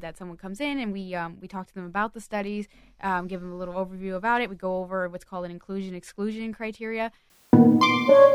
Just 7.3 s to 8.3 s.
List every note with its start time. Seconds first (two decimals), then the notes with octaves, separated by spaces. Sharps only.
7.53 A#2 D#3 B3
7.81 C6 D6
8.09 D4 C#5